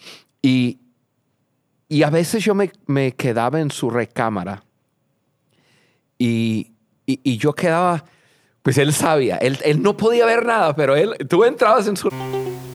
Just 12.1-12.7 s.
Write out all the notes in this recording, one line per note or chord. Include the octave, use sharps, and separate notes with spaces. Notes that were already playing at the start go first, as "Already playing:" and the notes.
Already playing: C3
G4
G4
F#4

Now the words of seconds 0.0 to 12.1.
Y, y a veces yo me, me quedaba en su recámara y, y, y yo quedaba, pues él sabía, él, él no podía ver nada, pero él, tú entrabas en su